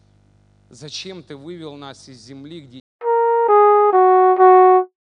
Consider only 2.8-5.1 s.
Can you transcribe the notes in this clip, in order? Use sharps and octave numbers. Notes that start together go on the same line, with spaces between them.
A#4
G#4
F#4
F#4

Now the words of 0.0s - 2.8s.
зачем ты вывел нас из земли, где